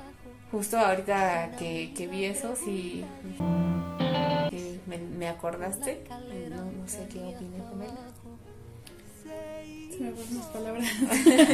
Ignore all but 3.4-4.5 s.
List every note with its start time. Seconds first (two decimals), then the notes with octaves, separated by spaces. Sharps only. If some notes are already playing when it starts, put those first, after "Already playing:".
Already playing: F2 E3 D4
4.00 E2 D3 C4
4.14 D4
4.30 D4